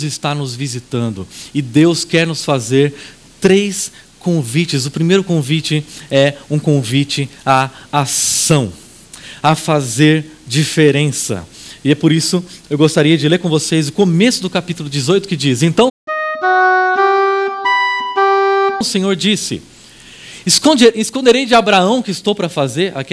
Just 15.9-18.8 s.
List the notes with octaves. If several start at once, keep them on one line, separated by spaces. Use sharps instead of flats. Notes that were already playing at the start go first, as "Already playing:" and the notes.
D#5
F#4
G4
B5
G4